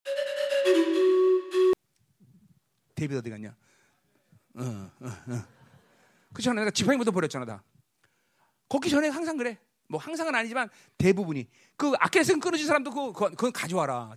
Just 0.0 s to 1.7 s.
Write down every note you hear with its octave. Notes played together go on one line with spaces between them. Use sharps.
C#5
D5
C#5
D5
C#5
F#4
E4
F#4
F#4